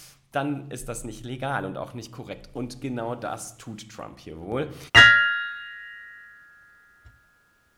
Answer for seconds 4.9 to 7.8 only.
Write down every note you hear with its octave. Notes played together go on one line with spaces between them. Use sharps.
F6 G#6 A#6 B6 F7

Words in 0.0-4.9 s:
dann ist das nicht legal und auch nicht korrekt. Und genau das tut Trump hier wohl.